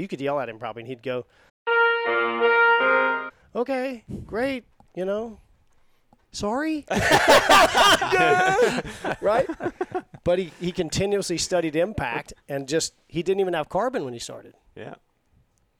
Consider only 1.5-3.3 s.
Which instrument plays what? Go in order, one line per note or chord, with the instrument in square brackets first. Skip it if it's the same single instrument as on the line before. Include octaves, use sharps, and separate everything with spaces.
[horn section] A#4
A#2 A#3 F4
A#4
C3 G#3 C4 A#4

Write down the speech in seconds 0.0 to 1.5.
You could yell at him probably, and he'd go,